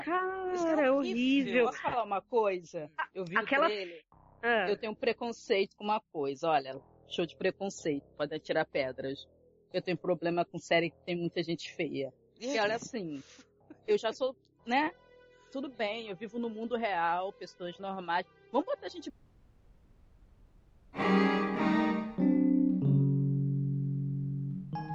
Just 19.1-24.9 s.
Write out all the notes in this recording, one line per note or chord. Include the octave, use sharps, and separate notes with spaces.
D#3 F#3 G3 C#4 G4 G#4
D#3 G3 A3 D#4
F#3 C4 D4
C#3 F#3
D#3 G#5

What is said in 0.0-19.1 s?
Cara, esse cara é horrível. Posso falar uma coisa? Eu vi Aquela... o Ah. Eu tenho um preconceito com uma coisa. Olha, show de preconceito. Pode atirar pedras eu tenho problema com série que tem muita gente feia. E olha assim, eu já sou, né? Tudo bem, eu vivo no mundo real, pessoas normais. Vamos botar gente